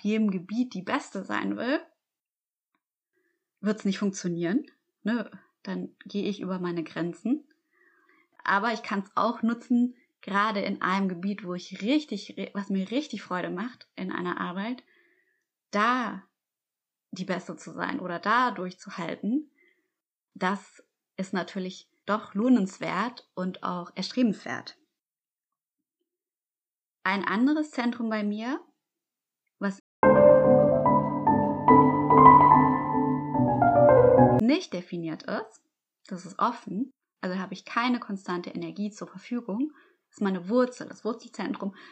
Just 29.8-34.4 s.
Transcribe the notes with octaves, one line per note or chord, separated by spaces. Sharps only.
D3 G#3 B3 D4 C5
D5
C5
D3 G#3 B3 D4 C5
D5
E5
D3 G#3 B3 D4 B5
D3 G#3 B3 D4 A5
D3 A3 C4 B5
D3 A3 C4 B5
C6
B5
B5
D3 A3 C4 A5
D3 A3 C4
B2 B3 D4 A5
G#5
F5
B2 B3 D4 D5
C5
B4
B2 B3 D4 G#5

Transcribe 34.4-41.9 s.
nicht definiert ist, das ist offen, also habe ich keine konstante Energie zur Verfügung, ist meine Wurzel. Das Wurzelzentrum